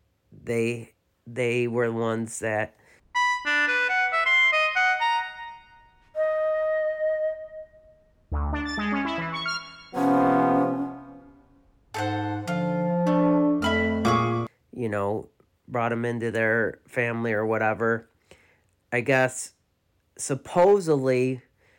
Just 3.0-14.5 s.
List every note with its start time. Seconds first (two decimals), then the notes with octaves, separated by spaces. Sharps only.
3.15 B5
3.46 D4
3.68 B4
3.89 F#5
4.12 E5
4.26 C6
4.52 D#5
4.76 F#5
5.01 A#5
6.15 D#5
8.32 D2
8.53 D4
8.65 A6
8.78 G#3
8.92 C#4
9.05 E4
9.18 E3
9.32 C#6
9.46 F6
9.95 C3 F3 B3 C#4
11.94 G#2 A4 C5 F#5
12.48 D3 F3 F4
13.07 A3 D4
13.62 F2 A3 E5 B5 F6
14.05 A#2 G#4 C#6 D6